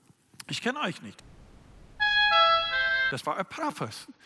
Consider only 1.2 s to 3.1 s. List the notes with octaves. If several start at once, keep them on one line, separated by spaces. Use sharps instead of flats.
G#5
E5
C5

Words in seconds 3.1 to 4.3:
Das war Epaphras,